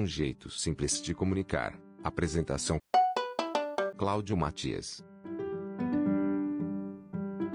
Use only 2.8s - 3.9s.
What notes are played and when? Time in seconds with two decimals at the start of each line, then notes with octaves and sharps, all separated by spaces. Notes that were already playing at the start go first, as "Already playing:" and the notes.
2.94 F#5
3.16 B4
3.39 E4
3.55 D4
3.78 G3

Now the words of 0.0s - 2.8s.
jeito simples de comunicar. Apresentação